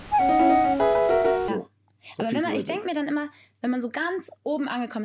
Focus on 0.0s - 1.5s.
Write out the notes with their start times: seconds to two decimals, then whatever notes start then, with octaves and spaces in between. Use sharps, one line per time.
0.12 G#5
0.19 C#4 F#5
0.29 D#4
0.39 C#4 E4
0.49 D#4
0.64 C#4
0.79 G#4 B4 E5
0.95 G#4 B4
1.09 F#4 A#4
1.24 F#4 A#4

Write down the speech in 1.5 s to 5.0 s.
So. War Aber wenn man, ich denke mir dann immer, wenn man so ganz oben angekommen